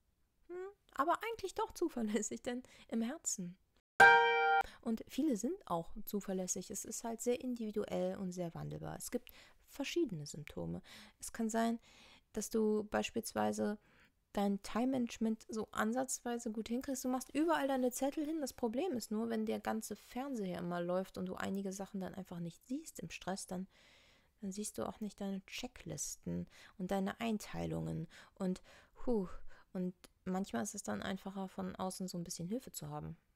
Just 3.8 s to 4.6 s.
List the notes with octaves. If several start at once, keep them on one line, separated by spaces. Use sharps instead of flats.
A#4 G5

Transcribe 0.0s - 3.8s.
Hm, aber eigentlich doch zuverlässig, denn im Herzen.